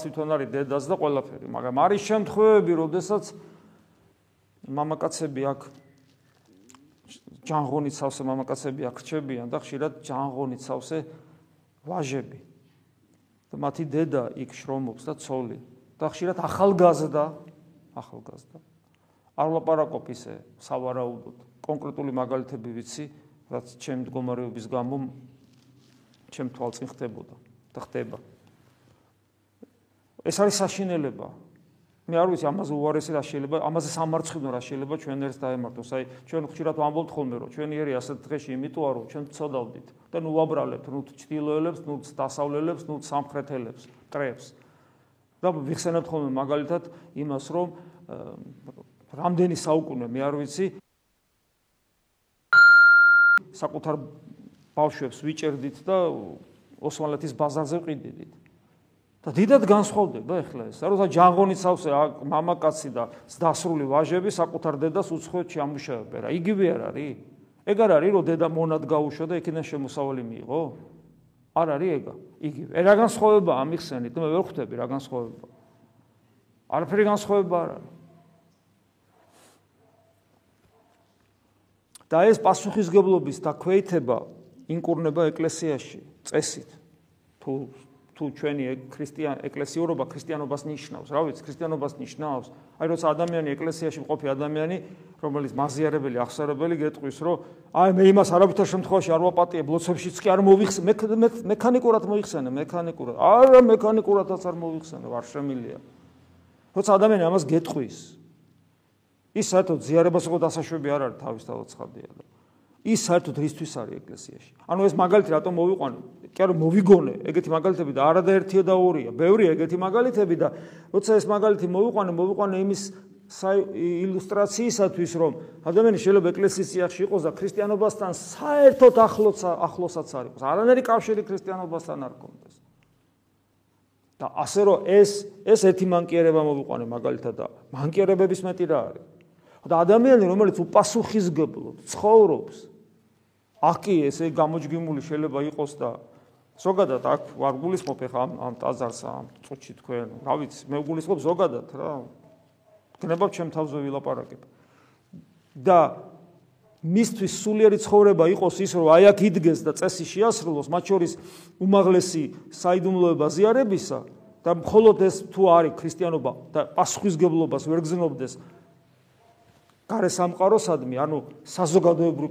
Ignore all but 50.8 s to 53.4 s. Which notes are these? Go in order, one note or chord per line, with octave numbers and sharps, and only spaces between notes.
F6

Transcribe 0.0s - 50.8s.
თვითონ არის დედას და ყველაფერი, მაგრამ არის შემთხვევები, როდესაც მამაკაცები აქ ჯანღონით სავსე მამაკაცები აქრჩებიან და ხშირად ჯანღონით სავსე ვაჟები. და მათი დედა იქ შრომობს და ცოლი და ხშირად ახალგაზრდა, ახალგაზრდა. არ ლაპარაკობ ისე სავარაუდოდ. კონკრეტული მაგალითები ვიცი, რაც ჩემ მდგომარეობის გამო ჩემ თვალწინ ხდებოდა. და ხდება. ეს არის საშინელება. მე არ ვიცი ამაზე უარესი რა შეიძლება, ამაზე სამარცხინო რა შეიძლება ჩვენ ერთს დაემართოს. აი ჩვენ ხშირად ვამბობთ ხოლმე რომ ჩვენი ერი ასეთ დღეში იმიტომ არო ჩვენ წოდავდით და ნუ ვაბრალებთ ნუ ჭtildeოელებს, ნუ დასავლელებს, ნუ სამხრეთელებს, ტრებს. და ვიხსენებთ ხოლმე მაგალითად იმას რომ რამდენი საუკუნე მე არ ვიცი